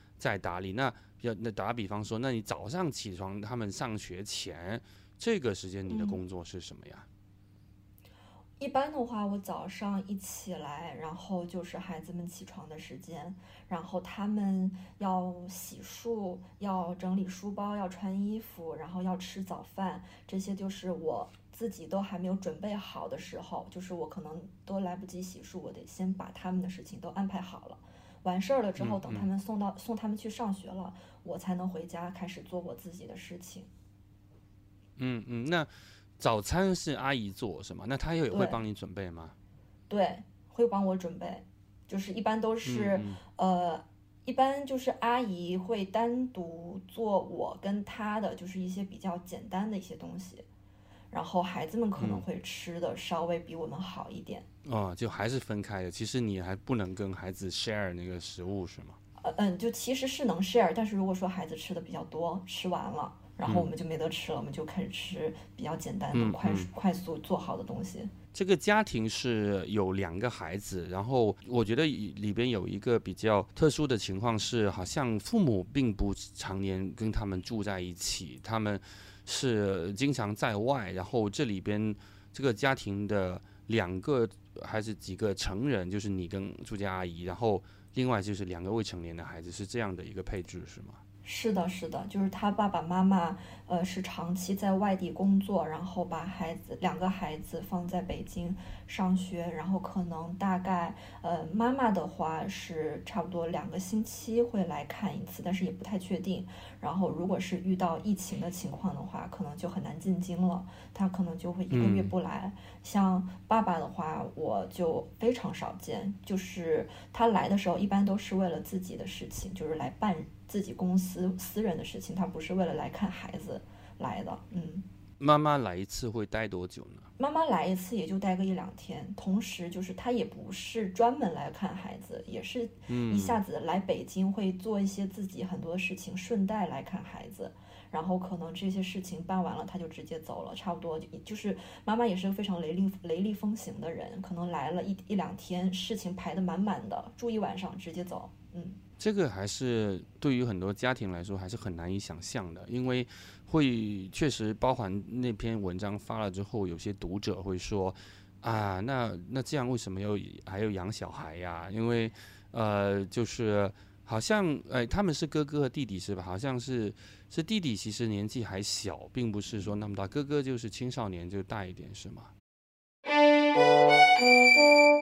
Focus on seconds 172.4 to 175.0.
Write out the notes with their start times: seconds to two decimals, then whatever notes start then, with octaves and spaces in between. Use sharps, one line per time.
173.06 D4
173.57 D3 B4
173.89 F#5
174.20 B3 D7
174.57 D4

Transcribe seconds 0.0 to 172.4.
在打理。那要那打比方说，那你早上起床他们上学前这个时间你的工作是什么呀？一般的话，我早上一起来，然后就是孩子们起床的时间，然后他们要洗漱、要整理书包、要穿衣服，然后要吃早饭，这些就是我自己都还没有准备好的时候，就是我可能都来不及洗漱，我得先把他们的事情都安排好了。完事儿了之后，等他们送到送他们去上学了，我才能回家开始做我自己的事情。嗯嗯，那。早餐是阿姨做是吗？那她也会帮你准备吗？对，会帮我准备，就是一般都是呃，一般就是阿姨会单独做我跟她的，就是一些比较简单的一些东西，然后孩子们可能会吃的稍微比我们好一点。哦，就还是分开的。其实你还不能跟孩子 share 那个食物是吗？呃嗯，就其实是能 share，但是如果说孩子吃的比较多，吃完了。然后我们就没得吃了，我们就开始吃比较简单的、快快速做好的东西。这个家庭是有两个孩子，然后我觉得里边有一个比较特殊的情况是，好像父母并不常年跟他们住在一起，他们是经常在外。然后这里边这个家庭的两个还是几个成人，就是你跟住家阿姨，然后另外就是两个未成年的孩子，是这样的一个配置，是吗？是的，是的，就是他爸爸妈妈，呃，是长期在外地工作，然后把孩子两个孩子放在北京上学，然后可能大概，呃，妈妈的话是差不多两个星期会来看一次，但是也不太确定。然后如果是遇到疫情的情况的话，可能就很难进京了，他可能就会一个月不来。像爸爸的话，我就非常少见，就是他来的时候一般都是为了自己的事情，就是来办。自己公司私人的事情，他不是为了来看孩子来的。嗯，妈妈来一次会待多久呢？妈妈来一次也就待个一两天。同时，就是她也不是专门来看孩子，也是一下子来北京会做一些自己很多事情，顺带来看孩子。然后可能这些事情办完了，他就直接走了。差不多就是妈妈也是个非常雷厉雷厉风行的人，可能来了一一两天，事情排得满满的，住一晚上直接走。嗯。这个还是对于很多家庭来说还是很难以想象的，因为会确实包含那篇文章发了之后，有些读者会说啊，那那这样为什么要还要养小孩呀？因为呃，就是好像哎，他们是哥哥和弟弟是吧？好像是是弟弟，其实年纪还小，并不是说那么大，哥哥就是青少年就大一点是吗？